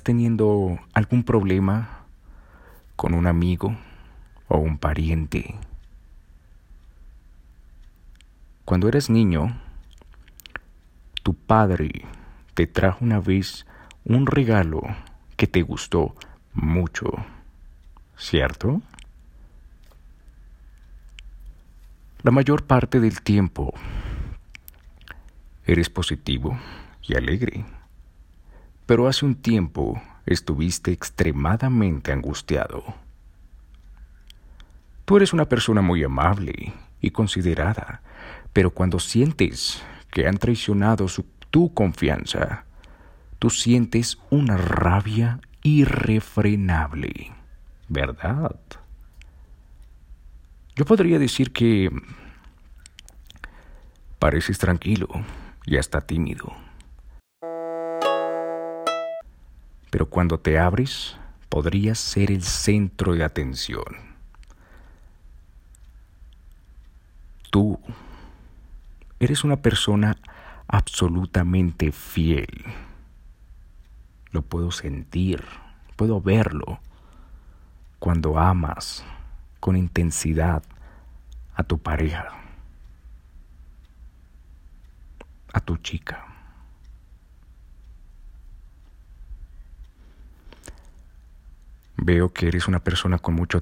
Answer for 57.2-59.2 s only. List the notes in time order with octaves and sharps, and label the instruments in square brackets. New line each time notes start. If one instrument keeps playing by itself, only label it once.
[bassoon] E3
[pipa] G#4 C#5
E5